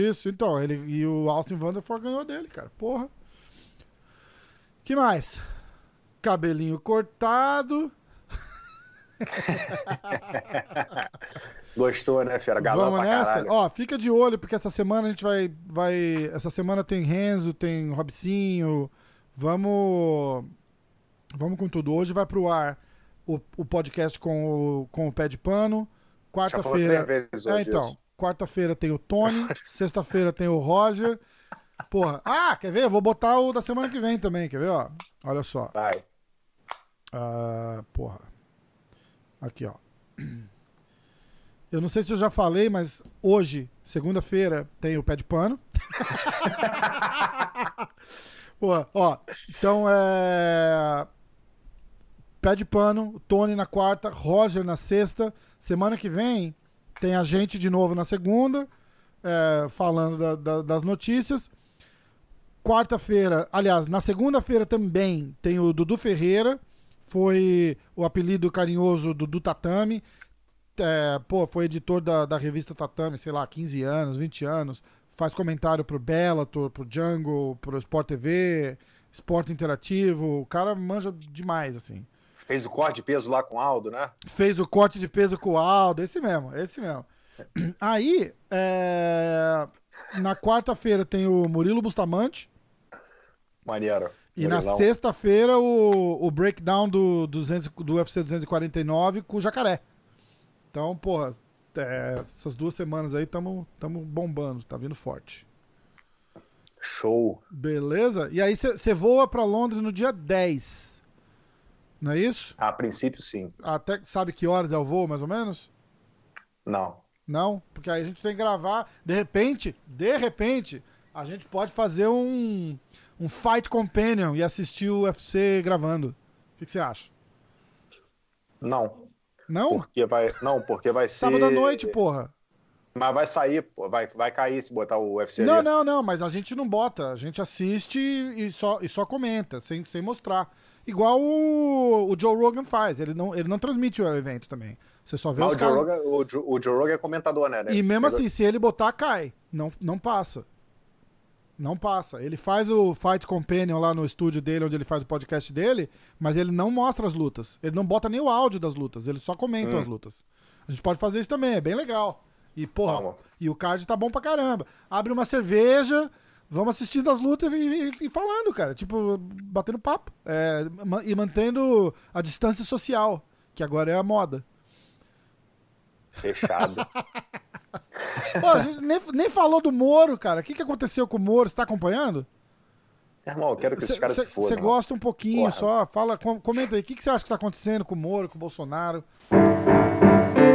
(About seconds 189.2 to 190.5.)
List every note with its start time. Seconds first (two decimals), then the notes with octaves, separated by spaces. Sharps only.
189.31 A1 G2 D3 G3 E4
189.66 A1 G2 D3 G3 E4
190.01 A1 G2 D3 G3 E4
190.36 D3 C4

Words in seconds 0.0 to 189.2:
isso. Então, ele, e o Austin Vanderford ganhou dele, cara. Porra. que mais? Cabelinho cortado. Gostou, né, fera? Galão Vamos nessa? caralho. Ó, fica de olho, porque essa semana a gente vai. vai essa semana tem Renzo, tem Robicinho. Vamos. Vamos com tudo. Hoje vai pro ar o, o podcast com o, com o pé de pano. Quarta-feira. É, então. Quarta-feira tem o Tony. Sexta-feira tem o Roger. Porra. Ah, quer ver? Vou botar o da semana que vem também, quer ver? Ó, olha só. Vai. Ah, porra. Aqui, ó. Eu não sei se eu já falei, mas hoje, segunda-feira, tem o pé de pano. Porra, ó. Então é. Pé de pano, Tony na quarta, Roger na sexta. Semana que vem tem a gente de novo na segunda, é, falando da- da- das notícias. Quarta-feira, aliás, na segunda-feira também tem o Dudu Ferreira, foi o apelido carinhoso Dudu Tatame. É, pô, foi editor da, da revista Tatame, sei lá, 15 anos, 20 anos. Faz comentário pro Bellator, pro Jungle, pro Sport TV, Esporte Interativo. O cara manja demais, assim. Fez o corte de peso lá com o Aldo, né? Fez o corte de peso com o Aldo, esse mesmo, esse mesmo. Aí, é, na quarta-feira tem o Murilo Bustamante. Maneiro. E na sexta-feira o, o breakdown do, 200, do UFC 249 com o Jacaré. Então, porra, é, essas duas semanas aí tamo, tamo bombando, tá vindo forte. Show. Beleza? E aí você voa pra Londres no dia 10. Não é isso? A princípio, sim. Até sabe que horas é o voo, mais ou menos? Não. Não, porque aí a gente tem que gravar. De repente, de repente, a gente pode fazer um, um Fight Companion e assistir o UFC gravando. O que você acha? Não. Não? Porque vai. Não, porque vai ser. Sábado à noite, porra. Mas vai sair, pô. Vai, vai cair se botar o UFC Não, ali. não, não, mas a gente não bota. A gente assiste e só, e só comenta, sem, sem mostrar. Igual o, o Joe Rogan faz. Ele não, ele não transmite o evento também. Você só vê os o Joe. Rogan, o, Joe, o Joe Rogan é comentador, né? E mesmo assim, se ele botar, cai. Não, não passa. Não passa. Ele faz o Fight Companion lá no estúdio dele, onde ele faz o podcast dele, mas ele não mostra as lutas. Ele não bota nem o áudio das lutas, ele só comenta Hum. as lutas. A gente pode fazer isso também, é bem legal. E, porra, Vamos. e o card tá bom pra caramba. Abre uma cerveja, vamos assistindo as lutas e, e- e falando, cara. Tipo, batendo papo. É, e mantendo a distância social, que agora é a moda. Fechado. Pô, a gente nem, nem falou do Moro, cara. O que, que aconteceu com o Moro? Você tá acompanhando? Irmão, eu quero que esses caras se Você fodam. gosta um pouquinho Porra. só. Fala, com- comenta aí. O que, que você acha que tá acontecendo com o Moro, com o Bolsonaro?